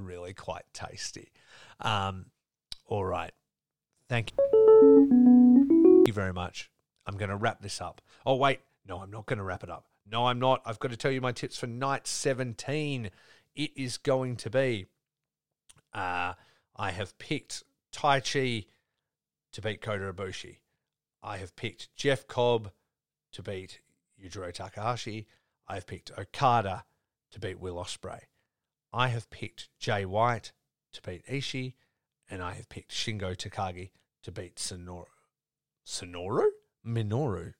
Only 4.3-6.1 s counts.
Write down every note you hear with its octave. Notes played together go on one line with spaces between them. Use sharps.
C#5
A4
A4
C#4
C#4
B3
B3
C#4
E4
F#4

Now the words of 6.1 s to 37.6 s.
you very much. I'm going to wrap this up. Oh, wait. No, I'm not going to wrap it up. No, I'm not. I've got to tell you my tips for night 17. It is going to be uh, I have picked Taichi to beat Kota Ibushi. I have picked Jeff Cobb to beat Yujiro Takahashi. I have picked Okada to beat Will Ospreay. I have picked Jay White to beat Ishii, and I have picked Shingo Takagi to beat Sonoru. Sonoru? Minoru